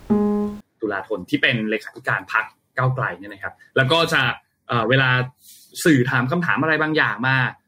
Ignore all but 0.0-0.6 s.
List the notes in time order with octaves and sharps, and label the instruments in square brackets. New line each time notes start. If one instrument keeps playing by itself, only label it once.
[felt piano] G#3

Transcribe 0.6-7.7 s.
ตุลาธนที่เป็นเลขาธิการพรรคก้าวไกลเนี่ยนะครับ แล้วก็จะเวลาสื่อถามคำถามอะไรบางอย่างมา